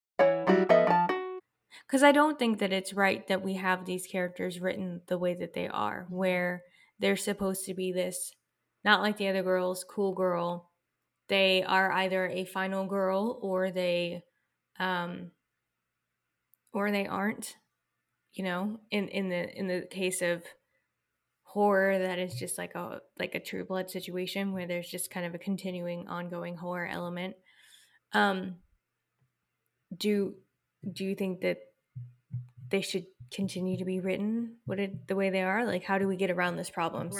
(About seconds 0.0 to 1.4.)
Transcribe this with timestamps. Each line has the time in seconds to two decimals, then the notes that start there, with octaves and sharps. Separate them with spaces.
0.19 E3 E4 C#5 F#5
0.47 F#3 G3 E4 F#4
0.69 F3 B3 A4 D#5 E5
0.87 F3 A5
1.09 F#4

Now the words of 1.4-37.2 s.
because I don't think that it's right that we have these characters written the way that they are, where they're supposed to be this not like the other girls, cool girl, they are either a final girl or they um or they aren't you know in in the in the case of horror that is just like a like a true blood situation where there's just kind of a continuing ongoing horror element um do do you think that they should continue to be written what did, the way they are like how do we get around this problem right.